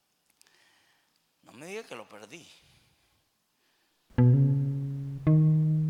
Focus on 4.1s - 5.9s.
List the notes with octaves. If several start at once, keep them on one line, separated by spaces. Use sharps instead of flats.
B2
C#3
D#3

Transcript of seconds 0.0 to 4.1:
No me diga que lo perdí.